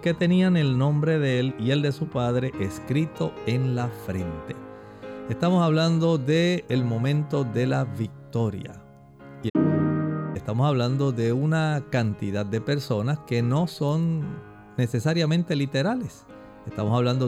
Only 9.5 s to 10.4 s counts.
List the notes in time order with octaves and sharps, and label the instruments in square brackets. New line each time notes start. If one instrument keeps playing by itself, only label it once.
[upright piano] G2 D#3 A#3 D#4